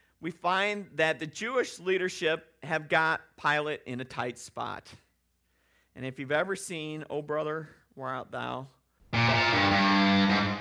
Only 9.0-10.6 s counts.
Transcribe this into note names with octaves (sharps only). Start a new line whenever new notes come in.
A#2
C3
A#2
G2
G2
G#2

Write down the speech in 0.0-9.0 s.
we find that the Jewish leadership have got Pilate in a tight spot. And if you've ever seen, Oh Brother, Where Art Thou?